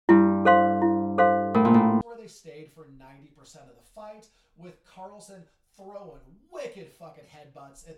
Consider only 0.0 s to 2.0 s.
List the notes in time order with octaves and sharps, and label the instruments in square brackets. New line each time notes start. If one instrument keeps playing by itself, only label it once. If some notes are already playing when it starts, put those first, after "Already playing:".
[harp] G2 [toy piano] E4
[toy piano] A4 C5 F5 C6
E4
A4 C5 F5 C6
[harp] A2 [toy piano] A#4
[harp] A#2
A2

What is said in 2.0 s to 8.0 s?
where they stayed for 90% of the fight, with Carlson throwing wicked fucking headbutts at